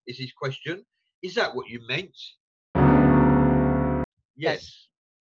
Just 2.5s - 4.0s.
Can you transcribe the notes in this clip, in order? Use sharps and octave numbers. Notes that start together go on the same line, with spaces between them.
D2 C#3 F#3 B3 D4